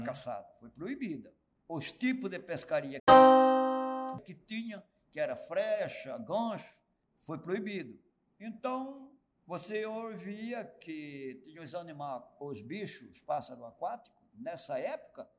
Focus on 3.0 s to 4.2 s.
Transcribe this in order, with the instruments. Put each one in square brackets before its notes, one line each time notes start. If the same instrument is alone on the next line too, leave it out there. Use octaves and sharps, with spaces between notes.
[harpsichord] C4 D#4